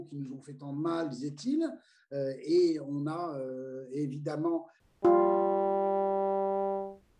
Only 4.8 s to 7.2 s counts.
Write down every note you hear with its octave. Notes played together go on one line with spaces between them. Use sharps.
G3 F4